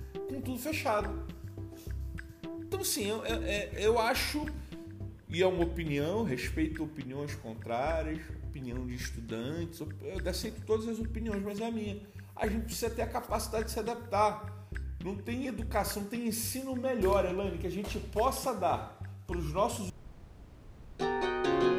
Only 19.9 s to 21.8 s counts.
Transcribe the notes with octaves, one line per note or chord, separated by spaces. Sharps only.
B3 G4 A4 A#5
F#4 D#5 F#5 G5
C#3 F4 C5 C#5
B2 F#3 G#5